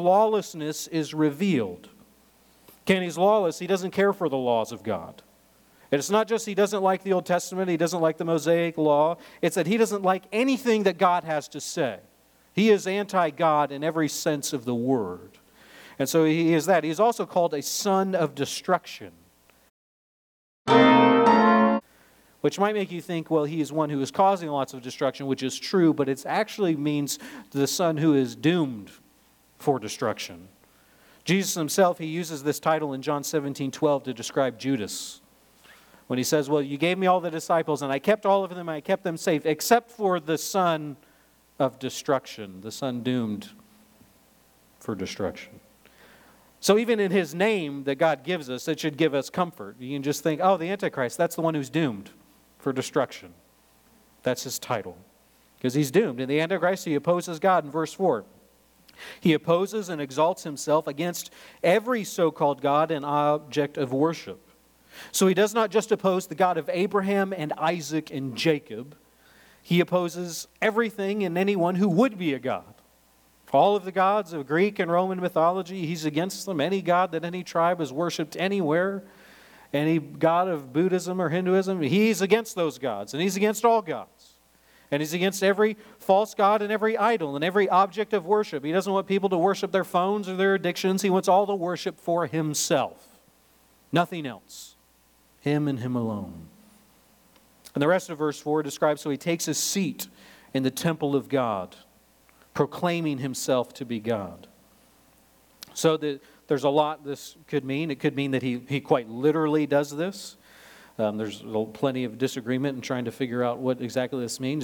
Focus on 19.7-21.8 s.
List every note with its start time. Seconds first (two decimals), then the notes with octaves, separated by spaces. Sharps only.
20.68 C3 A3 A#3 D#4 A4 A#4 F5
21.26 A3 C#4 F4 A#5